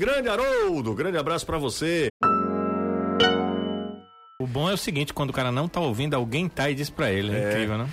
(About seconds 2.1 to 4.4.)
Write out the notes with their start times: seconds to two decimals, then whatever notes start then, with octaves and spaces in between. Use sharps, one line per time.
2.23 F#2 G#3 A#3 E6
3.20 A#4 F#5 F#7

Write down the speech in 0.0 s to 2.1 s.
Grande Haroldo! Grande abraço pra você.